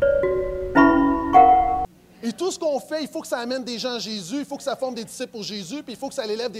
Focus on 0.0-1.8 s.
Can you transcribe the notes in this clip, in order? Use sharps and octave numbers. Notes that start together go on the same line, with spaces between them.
B4 C#5 D5
F#4
C#4 E4 B4 E5 B5 C#6
A#4 F5 F#5 C#6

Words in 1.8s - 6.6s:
Et tout ce qu'on fait, il faut que ça amène des gens à Jésus, il faut que ça forme des disciples pour Jésus, puis il faut que ça élève des